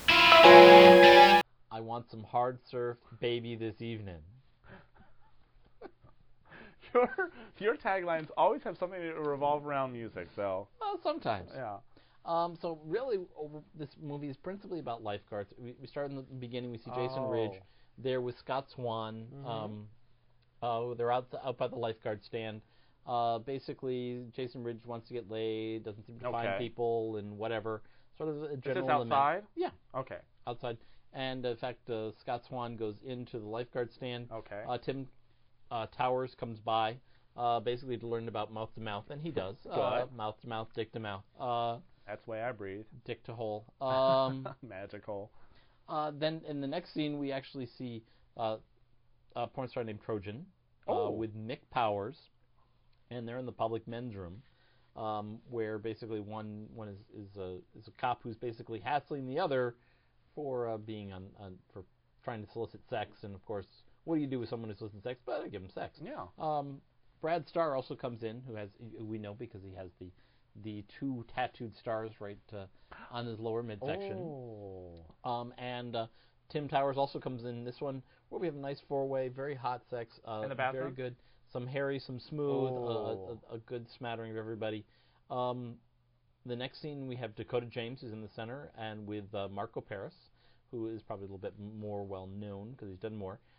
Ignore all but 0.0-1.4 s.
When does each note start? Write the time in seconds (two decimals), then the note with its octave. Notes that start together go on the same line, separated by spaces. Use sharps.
0.10 E4 F4
0.32 E5
0.44 F#3 G#3 F4 B4 C#5 G#5
1.04 G3